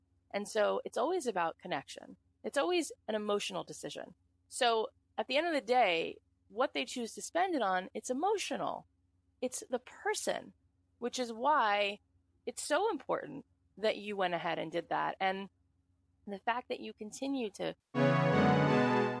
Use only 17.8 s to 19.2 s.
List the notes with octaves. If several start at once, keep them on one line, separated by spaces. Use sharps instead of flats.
C#3 E3 B3 C#5
F#2 D3 G#3 B3 F#5
B2 G#3 B3 A5